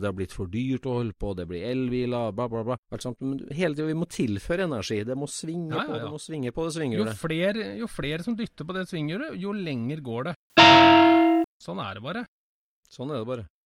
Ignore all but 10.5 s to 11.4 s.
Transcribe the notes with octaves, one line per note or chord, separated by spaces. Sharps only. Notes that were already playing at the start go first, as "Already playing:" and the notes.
E4 F5 A#5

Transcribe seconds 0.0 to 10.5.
Det har blitt for dyrt å holde på, det blir elbiler, bla, bla, bla. Alt sånt. Men hele tida vi må tilføre energi. Det må svinge Ja, ja, på, det må svinge på det Jo svinghjulet. flere, jo flere som dytter på det svinghjulet, jo lenger går det.